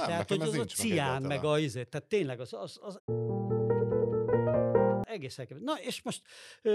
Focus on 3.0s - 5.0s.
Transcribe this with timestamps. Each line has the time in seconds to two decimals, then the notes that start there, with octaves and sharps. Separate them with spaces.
3.08 A#2 A4
3.29 G3
3.49 A#2 A4
3.59 A4
3.70 G3 A#4
3.81 A#4
3.91 A#2 A4 B4
4.02 A#4
4.12 A#3 A4
4.28 B4
4.33 A#2 A#4
4.47 D#5
4.54 A#2 C5 D5
4.75 G3 A#4 C5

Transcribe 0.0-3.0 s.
Nem, tehát, hogy az a meg cián, meg a izé, tehát tényleg az, az, az